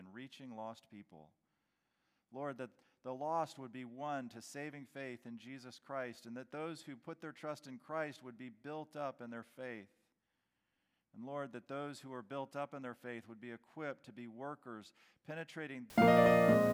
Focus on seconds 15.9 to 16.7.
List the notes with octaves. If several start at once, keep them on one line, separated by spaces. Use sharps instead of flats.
A#2 F3 A#3 F5
D#5
D5
D#5
A#2 G#3 C4 D#5